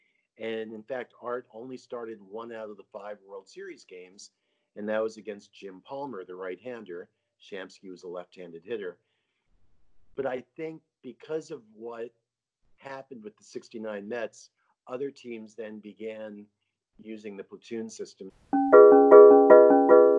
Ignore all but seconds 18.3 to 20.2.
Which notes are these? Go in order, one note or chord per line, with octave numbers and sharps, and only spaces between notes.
C#4
F4 G#4 B4 D#5
C#4
F4 G#4 B4 D#5
C#4
F4 G#4 B4 D#5
C#4
F4 G#4 B4 D#5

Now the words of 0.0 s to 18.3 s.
And in fact, Art only started one out of the five World Series games, and that was against Jim Palmer, the right hander. Shamsky was a left handed hitter. But I think because of what happened with the 69 Mets, other teams then began using the platoon system.